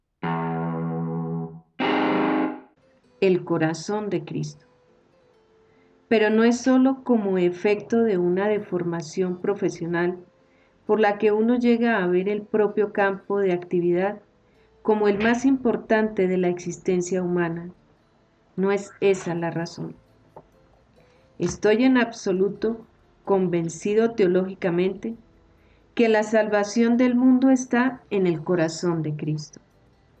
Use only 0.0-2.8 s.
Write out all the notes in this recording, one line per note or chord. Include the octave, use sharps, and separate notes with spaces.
E2
C4 D#4 G4 G#4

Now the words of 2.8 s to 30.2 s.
el corazón de Cristo pero no es sólo como efecto de una deformación profesional por la que uno llega a ver el propio campo de actividad como el más importante de la existencia humana. No es esa la razón. Estoy en absoluto convencido teológicamente que la salvación del mundo está en el corazón de Cristo,